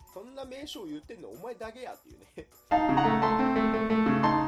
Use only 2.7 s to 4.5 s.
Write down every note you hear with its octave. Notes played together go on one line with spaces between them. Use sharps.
D#4 F5 A5
C#3
F#5 A#5
A3
A3 A5 C6
C4
A3
A3
A3
C#3
D#4 A5 C6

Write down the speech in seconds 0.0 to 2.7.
そんな名称言ってんのお前だけやっていうね